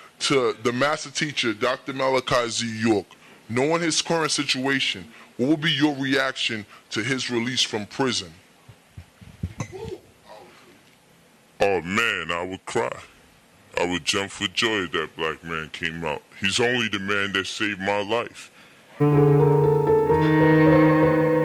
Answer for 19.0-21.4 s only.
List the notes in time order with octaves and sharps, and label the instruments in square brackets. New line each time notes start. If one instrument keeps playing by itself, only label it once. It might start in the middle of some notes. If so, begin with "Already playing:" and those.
Already playing: [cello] D3 [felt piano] A4
[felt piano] G#4
A4
A#4
A4
A4
[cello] D#3 [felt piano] A#4
[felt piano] B4
C#5
C5
B4